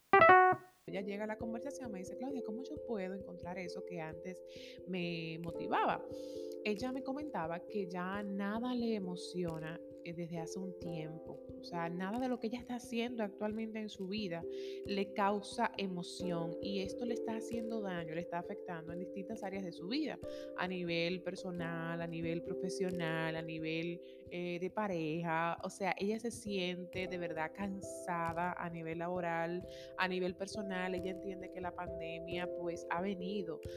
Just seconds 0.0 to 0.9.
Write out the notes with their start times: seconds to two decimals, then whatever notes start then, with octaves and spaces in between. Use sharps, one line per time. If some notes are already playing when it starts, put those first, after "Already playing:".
0.13 G4
0.21 E5
0.29 F#4